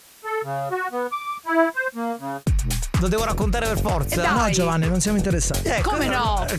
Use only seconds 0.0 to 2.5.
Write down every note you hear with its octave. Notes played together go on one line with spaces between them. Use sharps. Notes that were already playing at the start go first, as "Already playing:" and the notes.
A4
C#3
F#4
B3
D6
E4
C5
A#3
C#3